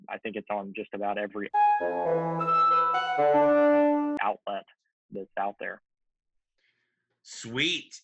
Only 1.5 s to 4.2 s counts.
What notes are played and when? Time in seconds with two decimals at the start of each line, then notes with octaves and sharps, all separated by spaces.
1.54 G#5
1.80 F2
2.05 E3
2.39 E6
2.70 B4
2.94 F#5
3.18 D3
3.33 D4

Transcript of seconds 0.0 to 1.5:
I think it's on just about every